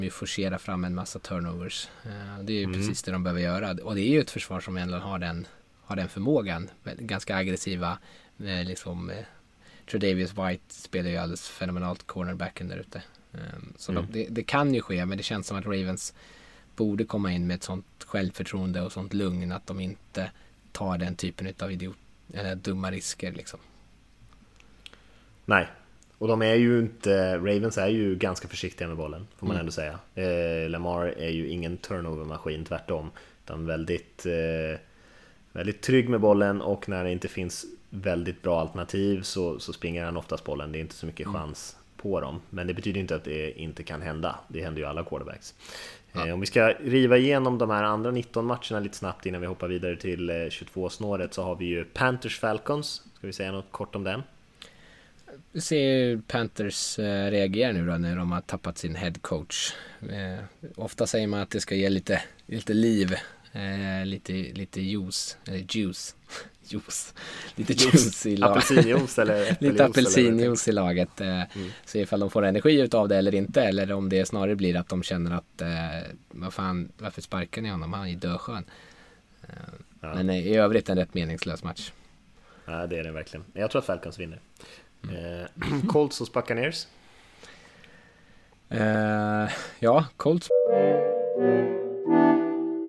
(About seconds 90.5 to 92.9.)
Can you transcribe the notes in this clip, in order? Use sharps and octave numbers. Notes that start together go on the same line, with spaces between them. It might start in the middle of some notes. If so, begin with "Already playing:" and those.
Already playing: B4 D5
D3 G3 A#3 A#4
A#2 F#3 B3 G4
E3 B3 D4 E4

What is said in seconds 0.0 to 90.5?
ju forcera fram en massa turnovers. Eh, det är ju mm. precis det de behöver göra och det är ju ett försvar som egentligen har den, har den förmågan. Ganska aggressiva, eh, liksom Tredavious White spelar ju alldeles fenomenalt cornerbacken där ute. Så mm. de, det, det, kan ju ske men det känns som att Ravens borde komma in med ett sånt självförtroende och sånt lugn att de inte tar den typen av idiot, eller dumma risker liksom. Nej, och de är ju inte, Ravens är ju ganska försiktiga med bollen, får man mm. ändå säga. Eh, Lamar är ju ingen turnover-maskin, tvärtom. Utan väldigt, eh, väldigt trygg med bollen och när det inte finns väldigt bra alternativ så, så springer han oftast bollen. Det är inte så mycket mm. chans på dem. Men det betyder inte att det inte kan hända. Det händer ju alla quarterbacks. Ja. Eh, om vi ska riva igenom de här andra 19 matcherna lite snabbt innan vi hoppar vidare till 22-snåret eh, så har vi ju Panthers Falcons. Ska vi säga något kort om den? Vi ser Panthers eh, reagera nu då när de har tappat sin head coach. ofta säger man att det ska ge lite, lite liv, lite, lite juice, eller juice, juice. Lite juice i laget. Apelsinjuice eller Lite apelsinjuice i laget. Eh, mm. Se ifall de får energi ut av det eller inte. Eller om det snarare blir att de känner att eh, vad fan, varför sparkar ni honom? Han är ju döskön. Eh, ja. Men i övrigt en rätt meningslös match. Ja, det är det verkligen. Jag tror att Falcons vinner. Mm. Colts hos Buccaneers? Uh, ja, Colts